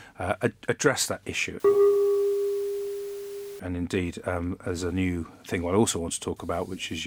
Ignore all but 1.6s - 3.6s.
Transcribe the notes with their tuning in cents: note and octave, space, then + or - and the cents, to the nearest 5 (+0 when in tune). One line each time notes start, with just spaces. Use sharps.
G4 +45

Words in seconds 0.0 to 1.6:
uh, ad- address that issue.